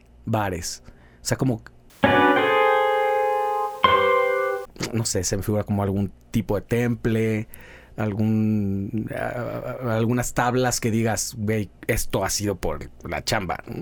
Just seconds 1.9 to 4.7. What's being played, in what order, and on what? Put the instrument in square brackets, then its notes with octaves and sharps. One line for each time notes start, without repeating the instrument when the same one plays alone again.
[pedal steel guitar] C#4 D4 F#4 B4 D5
G#4 A4 C5 G5
G4 B4 C5 C6